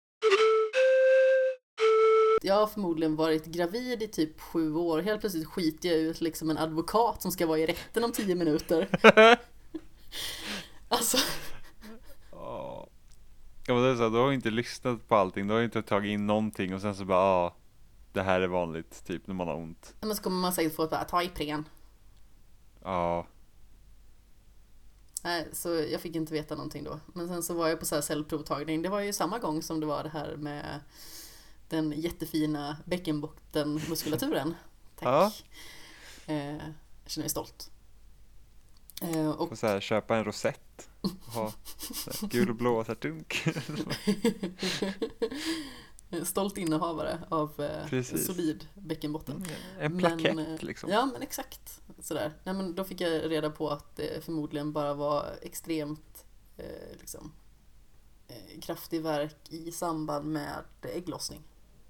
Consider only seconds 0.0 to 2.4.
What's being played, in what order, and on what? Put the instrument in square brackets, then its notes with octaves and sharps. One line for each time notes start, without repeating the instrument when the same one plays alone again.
[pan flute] A4
G4
A4
C5
A4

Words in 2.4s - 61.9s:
Jag har förmodligen varit gravid i typ sju år. Helt plötsligt skiter jag ut liksom en advokat som ska vara i rätten om tio minuter. Alltså, Ja, men det är så här, du har inte lyssnat på allting, du har inte tagit in någonting och sen så bara, ja, det här är vanligt, typ när man har ont. men så kommer man säkert få ett bara, ta Ipren. Ja, Nej, så jag fick inte veta någonting då. Men sen så var jag på så här cellprovtagning. Det var ju samma gång som det var det här med den jättefina bäckenbottenmuskulaturen. Tack. Eh, jag känner mig stolt. Eh, och och så här, köpa en rosett, ha gul och blå så här, dunk. Stolt innehavare av eh, Precis. solid bäckenbotten. En Men, plakett eh, liksom. Ja, men exakt. Sådär. Nej, men då fick jag reda på att det förmodligen bara var extremt eh, liksom, eh, kraftig verk i samband med ägglossning.